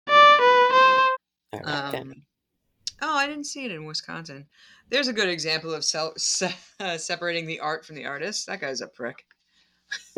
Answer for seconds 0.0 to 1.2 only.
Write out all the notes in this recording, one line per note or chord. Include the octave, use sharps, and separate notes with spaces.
D5
B4
C5